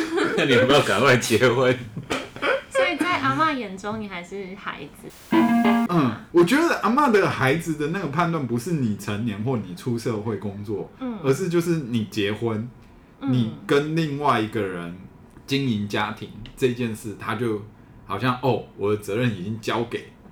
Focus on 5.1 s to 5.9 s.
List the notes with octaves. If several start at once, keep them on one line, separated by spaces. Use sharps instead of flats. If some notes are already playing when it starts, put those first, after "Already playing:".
A#3 E4
A#3
A#3 G#4